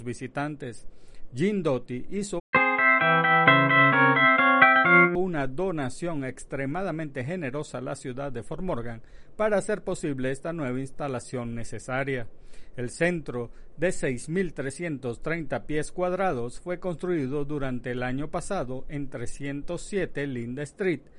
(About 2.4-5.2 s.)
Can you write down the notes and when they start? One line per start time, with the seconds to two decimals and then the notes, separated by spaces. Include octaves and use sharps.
2.55 C4 G#4 C5
2.78 C5 E5
3.01 E3 E5 G5
3.24 E5 G5
3.47 C#3 C5 E5
3.69 C5 E5
3.92 C4 A#4 C#5
4.16 C5 E5
4.38 C4 C#5 F5
4.62 E5 G5
4.76 G5
4.84 F3 C#5 F5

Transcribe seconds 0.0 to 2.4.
visitantes. Jim Doty hizo